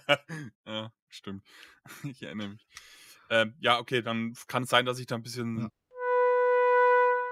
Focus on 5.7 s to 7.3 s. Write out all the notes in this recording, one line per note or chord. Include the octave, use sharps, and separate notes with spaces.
B4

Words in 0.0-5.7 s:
ja, stimmt. Ich erinnere mich. Ähm, ja, okay, dann kann es sein, dass ich da ein bisschen ja.